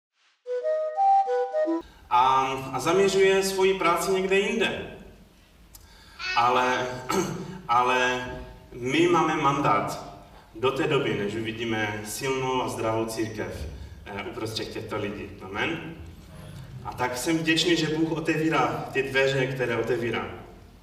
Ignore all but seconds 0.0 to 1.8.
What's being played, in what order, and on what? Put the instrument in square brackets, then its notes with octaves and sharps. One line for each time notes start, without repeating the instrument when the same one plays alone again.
[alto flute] B4
D#5
G5
B4
D#5
E4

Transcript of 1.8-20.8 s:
a, a zaměřuje svoji práci někde jinde ale, ale my máme mandát do té doby, než uvidíme silnou a zdravou církev eh, uprostřed těchto lidí. Amen? A tak jsem vděčný, že Bůh otevírá ty dveře, které otevírá.